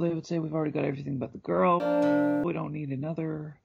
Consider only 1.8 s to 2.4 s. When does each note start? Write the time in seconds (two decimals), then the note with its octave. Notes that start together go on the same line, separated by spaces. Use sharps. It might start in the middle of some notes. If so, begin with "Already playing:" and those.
Already playing: F3 A#3 D4
2.02 C3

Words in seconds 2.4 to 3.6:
We don't need another.